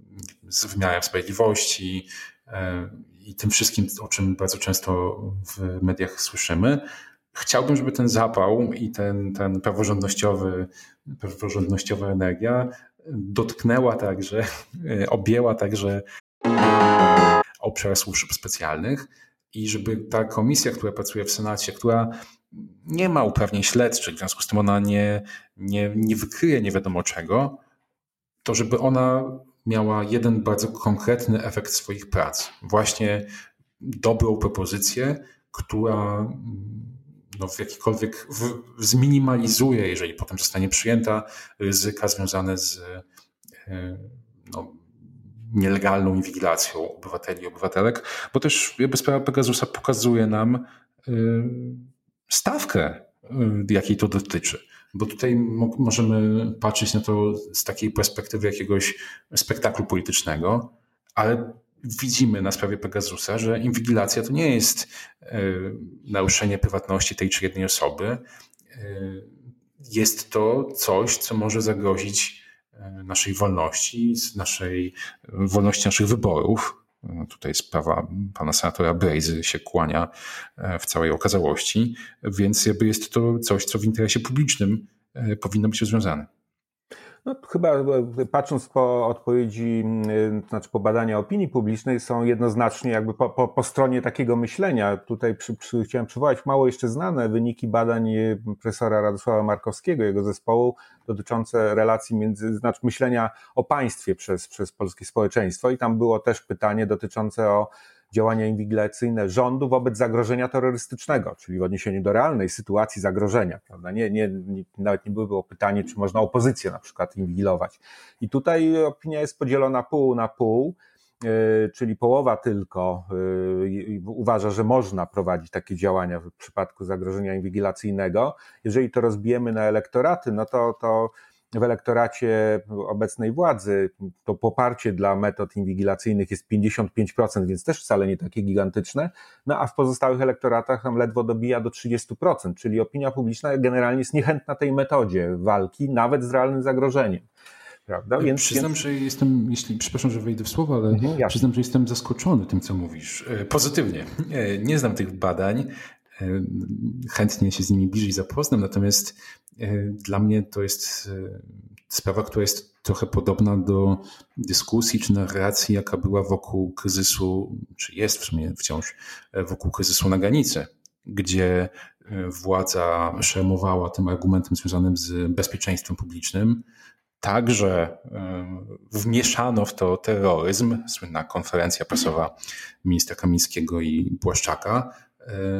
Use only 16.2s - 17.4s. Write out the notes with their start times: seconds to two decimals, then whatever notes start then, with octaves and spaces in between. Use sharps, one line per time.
16.45 A#2 C4 E4 G#4
16.58 G#2
16.62 A2
16.80 G#2
16.99 F#2
17.17 F2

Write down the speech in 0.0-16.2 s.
z wymiarem sprawiedliwości i tym wszystkim, o czym bardzo często w mediach słyszymy. Chciałbym, żeby ten zapał i ten, ten praworządnościowy, praworządnościowa energia dotknęła także, objęła także